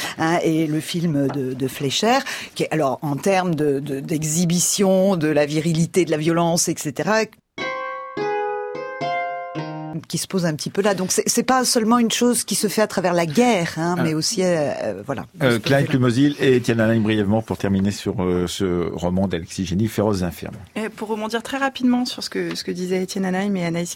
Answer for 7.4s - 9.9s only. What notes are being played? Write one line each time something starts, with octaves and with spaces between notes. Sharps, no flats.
C5 G5 B5 C#6
G#4 B4
C5
C5 F5 C6
D#3 A#4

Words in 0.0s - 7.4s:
hein, et le film de, de Fleischer, qui est alors en termes de d'exhibition de, de, la virilité, de la violence, etc.,